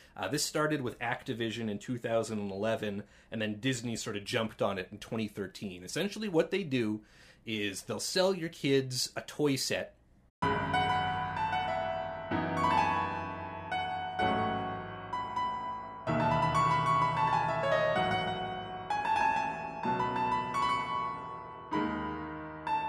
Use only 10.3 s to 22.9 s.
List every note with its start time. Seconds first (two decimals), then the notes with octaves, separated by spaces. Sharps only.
10.42 G#1 F#2 C#3 G#3 B5
10.74 F#5
10.89 B5
11.37 A5
11.52 F#5
11.68 E5
12.31 F#2 E3 B3 D#4
12.57 C#6
12.64 B5
12.71 A5
12.77 G#5
13.72 F#5
14.19 A1 G#2 F#3 A3 C#4 F#5
15.13 B5
15.36 B5
16.07 E1 D#2 D#3 E5
16.20 A5
16.31 B5
16.42 B5
16.55 C#6
16.71 B5
16.86 C#6
17.02 B5
17.17 A5
17.27 A5
17.33 G#5
17.48 E5
17.63 C#5
17.72 D#5
17.95 A1 G#2 F#3 F#5
18.11 F#5
18.27 F#5
18.90 G#5
19.05 A5
19.16 G#5
19.21 A5
19.36 G#5
19.83 C#2 B2 F#3 A5
19.99 B5
20.16 A5
20.32 B5
20.54 C#6
20.62 B5
20.69 C#6
21.71 D#2 D#3 G#3 D#4 B5
22.67 A5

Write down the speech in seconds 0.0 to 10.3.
Uh, this started with Activision in 2011, and then Disney sort of jumped on it in 2013. Essentially, what they do is they'll sell your kids a toy set